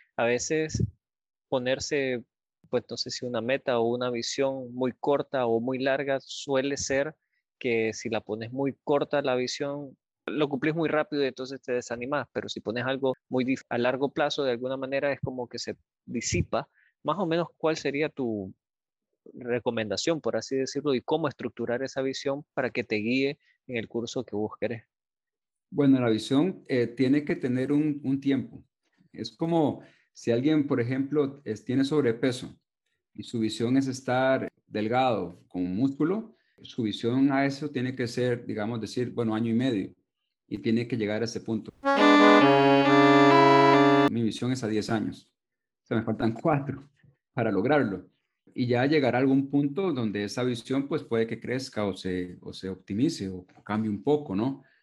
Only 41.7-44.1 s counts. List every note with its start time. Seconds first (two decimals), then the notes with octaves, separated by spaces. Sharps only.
41.85 C#4
41.96 G#3 B3 D4
42.19 G#3 B3
42.41 C#3 C#4
42.85 C#3 D4
43.30 E4
43.74 D4